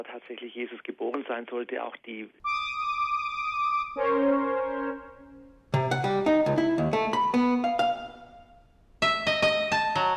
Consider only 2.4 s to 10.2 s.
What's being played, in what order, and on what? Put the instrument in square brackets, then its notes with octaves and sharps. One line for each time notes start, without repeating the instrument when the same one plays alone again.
[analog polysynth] D6 D#6
C#4 A#4 C5 C#5
[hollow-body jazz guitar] C3
F#5
G3
D#4
C#2
E4
D#2
A3
B5
B3
F5
F5
[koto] E5
D#5
D#5
A5
F#3